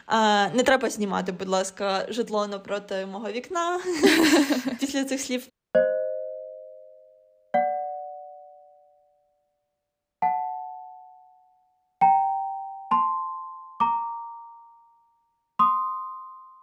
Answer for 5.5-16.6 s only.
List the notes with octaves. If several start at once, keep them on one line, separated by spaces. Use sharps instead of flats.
C5 D#5
D5 F#5
F#5 A5
G5 A#5
A5 C6
A#5 D6
C6 D#6